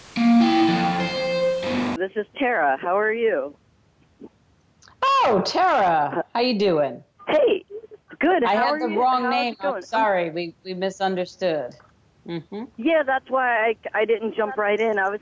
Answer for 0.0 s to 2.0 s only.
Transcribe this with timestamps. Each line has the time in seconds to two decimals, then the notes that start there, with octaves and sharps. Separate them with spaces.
0.17 A#3
0.40 E4 G5
0.68 F3 A4
1.00 C5
1.63 G2 B2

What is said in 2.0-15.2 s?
This is Tara. How are you? Oh, Tara. How you doing? Hey, good. I How had the you? wrong name. I'm sorry. We, we misunderstood. Mm-hmm. Yeah, that's why I, I didn't jump right in. I was